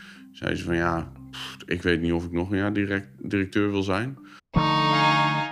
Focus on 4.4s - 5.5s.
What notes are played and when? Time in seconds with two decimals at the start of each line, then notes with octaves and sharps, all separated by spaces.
4.56 D3 F3 A3 D#4 C#6
4.92 F5 G#5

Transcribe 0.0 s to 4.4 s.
zei ze van ja, ik weet niet of ik nog een jaar direct, directeur wil zijn.